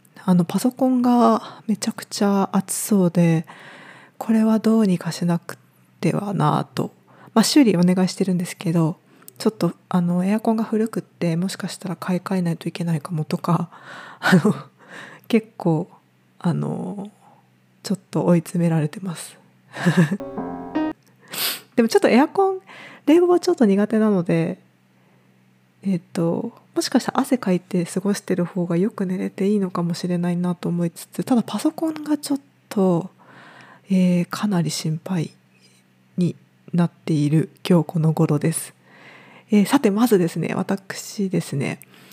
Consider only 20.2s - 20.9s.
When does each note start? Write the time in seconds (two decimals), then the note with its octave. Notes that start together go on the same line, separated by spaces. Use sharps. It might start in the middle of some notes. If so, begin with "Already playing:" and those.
Already playing: C3 C#4
20.37 F2
20.75 D#4